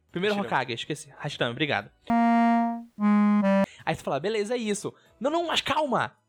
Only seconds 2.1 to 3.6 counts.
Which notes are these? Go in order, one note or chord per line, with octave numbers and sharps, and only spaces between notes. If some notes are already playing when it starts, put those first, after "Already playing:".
Already playing: A#3
G#3
G3